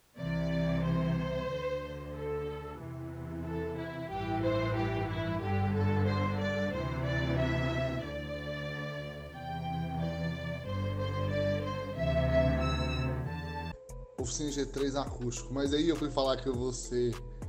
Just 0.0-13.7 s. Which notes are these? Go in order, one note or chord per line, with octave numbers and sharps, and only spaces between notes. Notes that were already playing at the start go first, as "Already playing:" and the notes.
C2 C3 E3 D5
C5
D2 D3
A4
E2 C3 E3
A4
E4
A1 G2 E3 G4
C5
G4
E4
G1 G2 D3 G4
A4
C5
D5
D2 C3 E3 C5
D5
E5
D2 D3 D5
E2 C3 E3 G5
D5
G1 G2 D3 C5
C5
D5
C5
D2 C3 E3 E5
E5
E6
E2 D3 A5